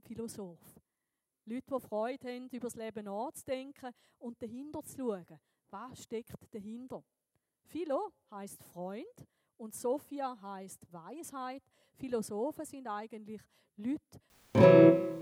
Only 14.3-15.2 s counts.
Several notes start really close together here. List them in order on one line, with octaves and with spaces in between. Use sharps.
C3 A2 F#3 E3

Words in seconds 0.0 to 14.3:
Philosoph. Leute, die Freude haben, über das Leben nachzudenken und dahinter zu schauen. Was steckt dahinter? Philo heißt Freund und Sophia heißt Weisheit. Philosophen sind eigentlich Leute,